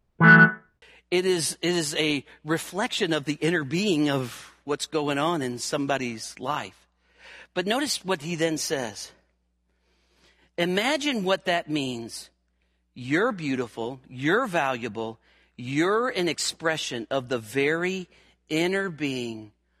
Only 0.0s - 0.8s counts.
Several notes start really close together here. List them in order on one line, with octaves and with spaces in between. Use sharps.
E3 A3 F#3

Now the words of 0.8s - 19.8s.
it is, it is a reflection of the inner being of what's going on in somebody's life. But notice what he then says. Imagine what that means. You're beautiful. You're valuable. You're an expression of the very inner being